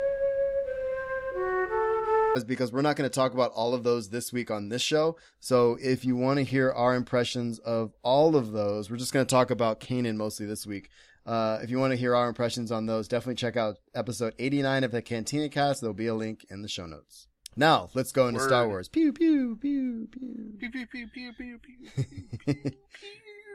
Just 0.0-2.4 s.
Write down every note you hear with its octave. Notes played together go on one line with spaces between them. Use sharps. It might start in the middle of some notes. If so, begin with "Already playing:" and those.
Already playing: C#5
C5
F#4
A4
A4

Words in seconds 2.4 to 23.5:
is because we're not going to talk about all of those this week on this show. So if you want to hear our impressions of all of those, we're just going to talk about Kanan mostly this week. Uh, if you want to hear our impressions on those, definitely check out episode 89 of the Cantina cast. There'll be a link in the show notes. Now, let's go into Word. Star Wars. Pew, pew, pew, pew. Pew, pew, pew, pew, pew, pew.